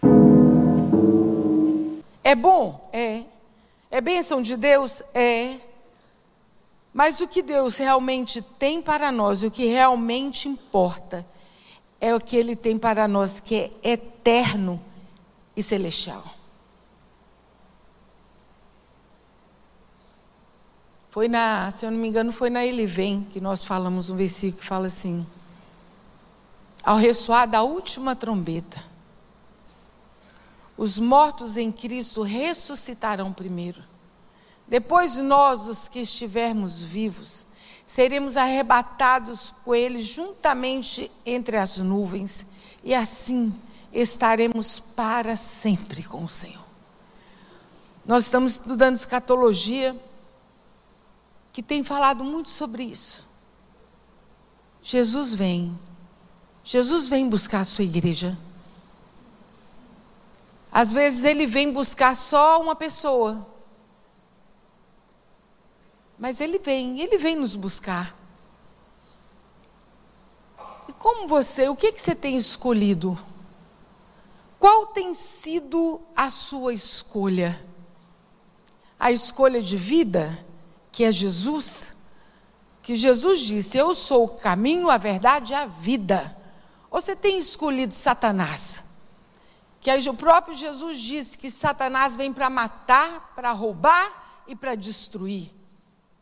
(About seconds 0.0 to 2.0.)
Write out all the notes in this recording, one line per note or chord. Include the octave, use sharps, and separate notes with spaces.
E1 D#2 C#3 G#3 B3
G#1 G#2 E3 A3 E4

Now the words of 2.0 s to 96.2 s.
É bom? É. É bênção de Deus? É. Mas o que Deus realmente tem para nós, o que realmente importa, é o que Ele tem para nós, que é eterno e celestial. Foi na, se eu não me engano, foi na Ele Vem que nós falamos um versículo que fala assim: Ao ressoar da última trombeta, os mortos em Cristo ressuscitarão primeiro. Depois nós, os que estivermos vivos, seremos arrebatados com ele juntamente entre as nuvens, e assim estaremos para sempre com o Senhor. Nós estamos estudando escatologia, que tem falado muito sobre isso. Jesus vem. Jesus vem buscar a sua igreja. Às vezes ele vem buscar só uma pessoa. Mas ele vem, ele vem nos buscar. E como você, o que, que você tem escolhido? Qual tem sido a sua escolha? A escolha de vida, que é Jesus? Que Jesus disse: Eu sou o caminho, a verdade e a vida. Ou você tem escolhido Satanás? que o próprio Jesus disse que Satanás vem para matar, para roubar e para destruir.